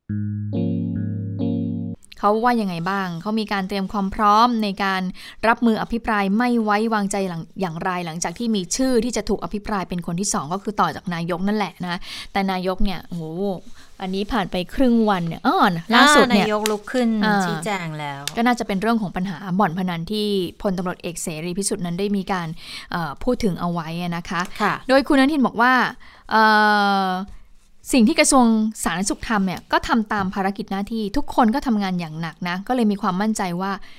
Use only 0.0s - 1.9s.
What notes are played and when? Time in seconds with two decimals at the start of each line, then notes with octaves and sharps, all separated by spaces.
0.09 G#2
0.53 F3 A#3 C#4
0.96 G#2
1.39 F3 A#3 C#4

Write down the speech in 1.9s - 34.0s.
เขาว่ายังไงบ้าง เขามีการเตรียมความพร้อมในการรับมืออภิปรายไม่ไว้วางใจหลังอย่างไรหลังจากที่มีชื่อที่จะถูกอภิปรายเป็นคนที่สองก็คือต่อจากนายกนั่นแหละนะแต่นายกเนี่ยโอ้โหอันนี้ผ่านไปครึ่งวันเนี่ยอ๋อล่าสุดเนี่ยนายกลุกขึ้นชี้แจงแล้ว ก็น่าจะเป็นเรื่องของปัญหาบ่อนพนันที่พลตำรวจเอกเสรีพิสุทธิ์นั้นได้มีการพูดถึงเอาไว้นะคะคะ โดยคุณนันทินบอกว่าสิ่งที่กระทรวงสาธารณสุขทำเนี่ยก็ทำตามภารกิจหน้าที่ทุกคนก็ทำงานอย่างหนักนะ ก็เลยมีความมั่นใจว่า